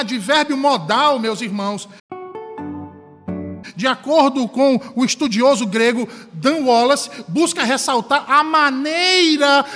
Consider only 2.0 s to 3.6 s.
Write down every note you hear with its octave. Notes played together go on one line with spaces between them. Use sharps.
F#4
A4
F#2 D3 B3 D4 A5
F#2 F#3 A3 D4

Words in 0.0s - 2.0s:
advérbio modal, meus irmãos,